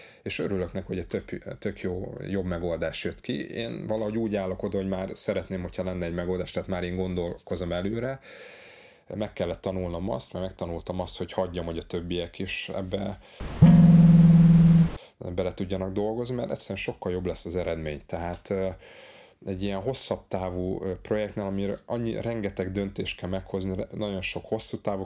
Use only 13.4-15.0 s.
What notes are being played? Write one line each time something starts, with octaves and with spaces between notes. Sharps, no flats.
E3 F#3 A#3